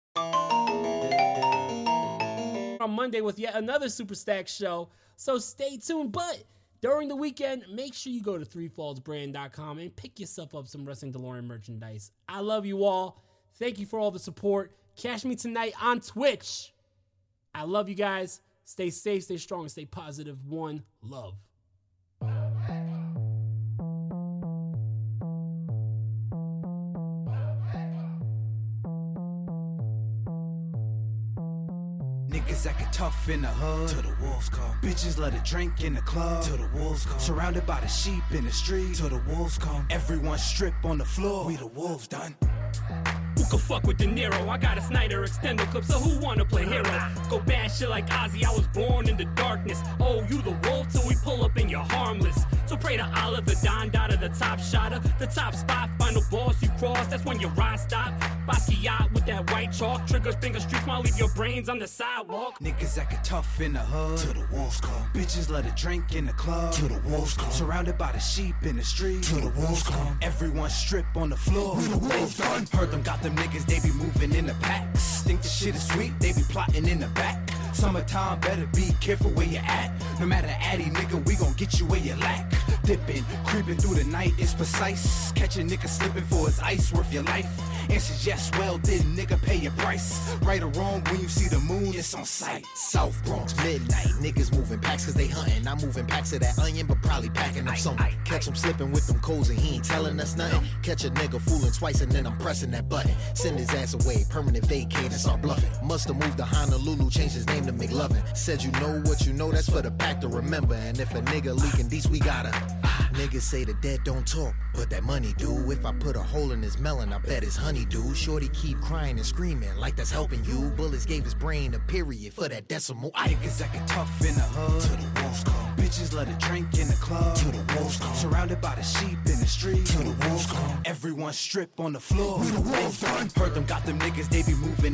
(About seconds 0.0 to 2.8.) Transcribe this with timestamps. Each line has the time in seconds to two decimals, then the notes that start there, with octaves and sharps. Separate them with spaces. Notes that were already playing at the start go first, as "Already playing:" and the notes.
0.16 E3 D6
0.33 D4 C6
0.50 A#3 A#5
0.67 E2 A5
0.84 E3
1.02 C3
1.11 F5
1.18 G3 G5
1.35 C3
1.42 A#5
1.52 G2 A5
1.69 A#3
1.86 E3 A#5
2.03 A1
2.20 A2 A5
2.37 A#3
2.55 G3